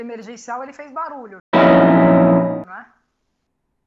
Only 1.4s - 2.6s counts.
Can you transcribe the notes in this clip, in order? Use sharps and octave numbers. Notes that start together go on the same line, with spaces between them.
F2 A#2 F#3 C#4 D#4 E4